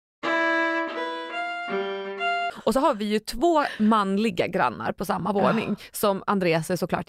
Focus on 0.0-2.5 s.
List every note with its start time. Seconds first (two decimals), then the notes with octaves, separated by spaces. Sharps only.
0.23 E4 D5
0.90 E4 B4
1.32 F5
1.68 G3
2.18 F5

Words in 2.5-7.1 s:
Och så har vi ju två manliga grannar på samma våning som Andreas är såklart